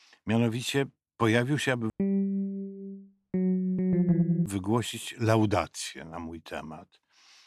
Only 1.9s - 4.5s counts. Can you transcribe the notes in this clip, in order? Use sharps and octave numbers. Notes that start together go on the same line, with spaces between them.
G3
F#3
F#3
F3
E3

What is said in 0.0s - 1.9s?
Mianowicie pojawił się, aby